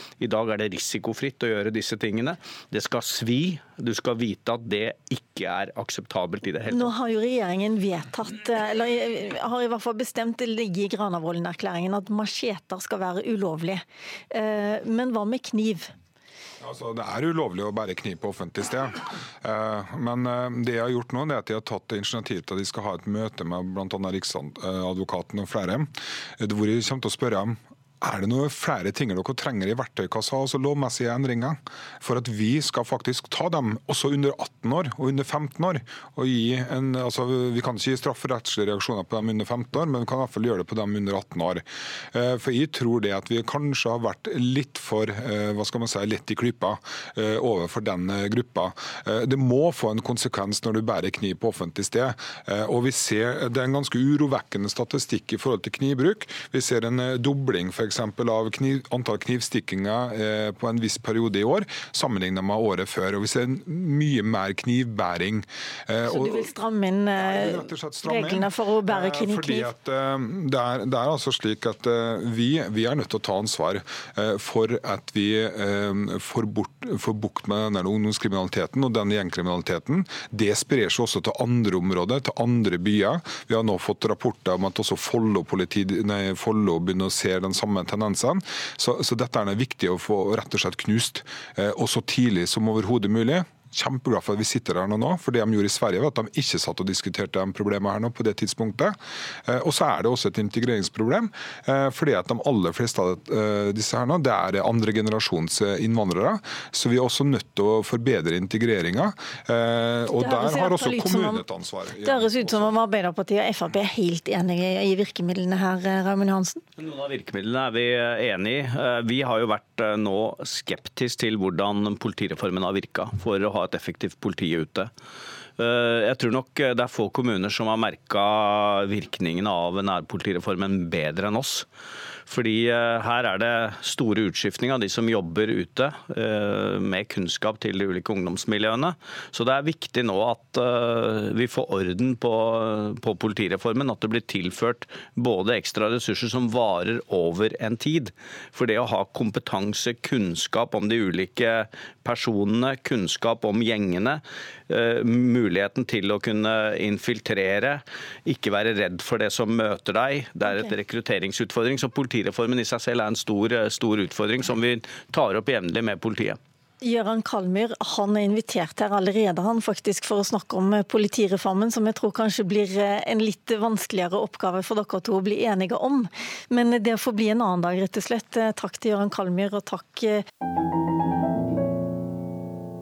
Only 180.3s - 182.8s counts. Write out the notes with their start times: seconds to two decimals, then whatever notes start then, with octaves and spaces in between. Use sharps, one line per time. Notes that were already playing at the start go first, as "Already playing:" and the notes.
180.41 F2 G5
180.56 E3 G#5
180.72 E3 A#5
180.87 E3 A#5
180.99 F2 G#5
181.11 G5
181.20 F2 E5
181.34 A#2
181.51 F3
181.57 C#5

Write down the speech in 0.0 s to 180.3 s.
I dag er det risikofritt å gjøre disse tingene. Det skal svi. Du skal vite at det ikke er akseptabelt i det hele tatt. Nå har jo regjeringen vedtatt, eh, eller eh, har i hvert fall bestemt, det ligger i Granavolden-erklæringen, at macheter skal være ulovlig. Men hva med kniv? Altså, det er ulovlig å bære kniv på offentlig sted. Eh, men eh, det jeg har gjort nå, det er at de har tatt initiativ til at de skal ha et møte med bl.a. Riksadvokaten og flere, hvor de kommer til å spørre dem er det noe flere ting dere trenger i verktøykassa, altså lovmessige endringer, for at vi skal faktisk ta dem også under 18 år og under 15 år? og gi en, altså Vi kan ikke gi strafferettslige reaksjoner på dem under 15 år, men vi kan i hvert fall gjøre det på dem under 18 år. Eh, for jeg tror det at vi kanskje har vært litt for eh, hva skal man si, lett i klypa eh, overfor den gruppa. Det må få en konsekvens når du bærer kniv på offentlig sted. Og vi ser Det er en ganske urovekkende statistikk i forhold til knivbruk. Vi ser en dobling for f.eks. av kniv, antall knivstikkinger eh, på en viss periode i år, sammenlignet med året før. Og Vi ser mye mer knivbæring. Eh, Så du vil stramme inn eh, stramme reglene for å bære kniv? Fordi at det er, det er altså slik at vi, vi, er nødt til å ta ansvar for at vi får, bort, får bukt med denne ungdomskriminaliteten og denne gjengkriminaliteten. Det sprer seg også til andre områder, til andre byer. Vi har nå fått rapporter om at også Follo, politi, Follo begynner å se den samme tendensene. Så, så dette er det viktig å få rett og slett knust, eh, og så tidlig som overhodet mulig kjempeglad for at vi sitter her nå, for det de gjorde i Sverige var at de ikke satt og diskuterte de problemene her nå på det tidspunktet. Eh, og så er det også et integreringsproblem, eh, fordi at de aller fleste av eh, disse her nå, det er andre generasjons innvandrere. Så vi er også nødt til å forbedre integreringa. Og der har også kommunen et ansvar. Det høres ut som om Arbeiderpartiet og Frp er helt enige i virkemidlene her, Raymond Hansen? Noen av virkemidlene er vi enig i. Vi har jo vært nå skeptisk til hvordan politireformen har virka for å ha et effektivt politi ute. Eh, jeg tror nok det er få kommuner som har merka virkningene av nærpolitireformen bedre enn oss. Fordi eh, her er det store utskiftning av de som jobber ute eh, med kunnskap til de ulike ungdomsmiljøene. Så det er viktig nå at vi får orden på, på politireformen. At det blir tilført både ekstra ressurser som varer over en tid. For det å ha kompetanse, kunnskap om de ulike personene, kunnskap om gjengene, muligheten til å kunne infiltrere, ikke være redd for det som møter deg. Det er et rekrutteringsutfordring. så Politireformen i seg selv er en stor, stor utfordring som vi tar opp jevnlig med politiet. Gøran Kalmyr han er invitert her allerede han faktisk for å snakke om politireformen, som jeg tror kanskje blir en litt vanskeligere oppgave for dere to å bli enige om. Men det får bli en annen dag, rett og slett. Takk til Gøran Kalmyr, og takk